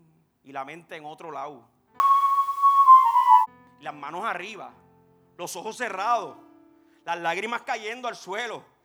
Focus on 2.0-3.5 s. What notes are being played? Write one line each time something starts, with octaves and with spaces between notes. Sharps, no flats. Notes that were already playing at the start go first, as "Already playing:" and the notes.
Already playing: C#6
C#6
C6
A#5
B5
A5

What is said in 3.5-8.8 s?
Las manos arriba. Los ojos cerrados. Las lágrimas cayendo al suelo.